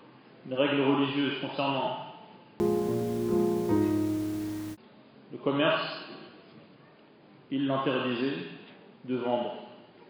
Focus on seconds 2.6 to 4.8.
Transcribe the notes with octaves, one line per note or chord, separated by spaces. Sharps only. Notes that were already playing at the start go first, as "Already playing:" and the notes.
Already playing: A#2 F3 G#3
A#2
F3 G#3
G#2 D#4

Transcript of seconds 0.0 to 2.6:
les règles religieuses concernant